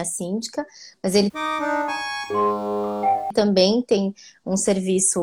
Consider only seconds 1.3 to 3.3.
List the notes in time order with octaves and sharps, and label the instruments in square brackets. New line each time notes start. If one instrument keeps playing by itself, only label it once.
[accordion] D#4 D#5 D6
D4 D#4
[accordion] G#5 C#6 [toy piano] A#5
[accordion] G#2 [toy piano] G#4 C6
[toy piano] D6
D#5 F#5 G5